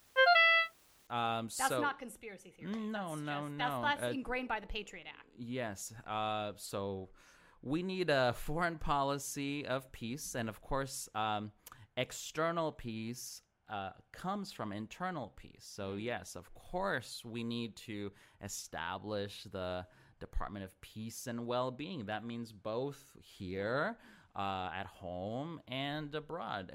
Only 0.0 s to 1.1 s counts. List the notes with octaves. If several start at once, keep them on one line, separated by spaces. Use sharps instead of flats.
C5
F5
E5